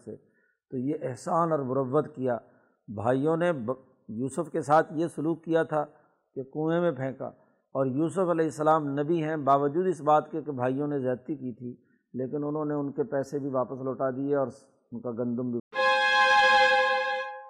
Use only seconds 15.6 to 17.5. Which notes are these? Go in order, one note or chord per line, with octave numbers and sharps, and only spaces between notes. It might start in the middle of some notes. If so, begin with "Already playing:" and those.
C5 G#5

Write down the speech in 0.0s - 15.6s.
سے۔ تو یہ احسان اور مروت کیا۔ بھائیوں نے یوسف کے ساتھ یہ سلوک کیا تھا کہ کنویں میں پھینکا۔ اور یوسف علیہ السلام نبی ہیں، باوجود اس بات کے کہ بھائیوں نے زیادتی کی تھی، لیکن انہوں نے ان کے پیسے بھی واپس لوٹا دیے اور ان کا گندم بھی